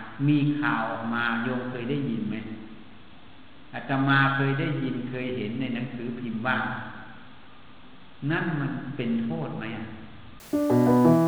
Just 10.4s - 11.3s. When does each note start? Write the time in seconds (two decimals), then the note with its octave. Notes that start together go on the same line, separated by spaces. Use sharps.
10.53 D4
10.70 B2
10.87 B3
11.05 E3